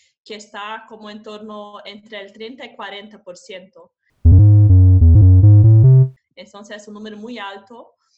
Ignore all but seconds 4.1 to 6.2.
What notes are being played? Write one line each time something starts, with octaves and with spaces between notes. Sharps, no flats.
E2
F#2
G#2
F#2
E2
G#2
F#2
G#2
A2
C3